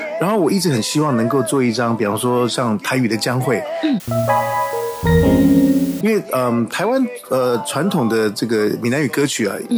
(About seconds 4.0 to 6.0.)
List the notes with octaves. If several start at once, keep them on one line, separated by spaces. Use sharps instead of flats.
A#2 E5
C#5 D#5 G#5 B5
A#4
G1 E2 A#4 A#6
F3 G#3 C4 C#4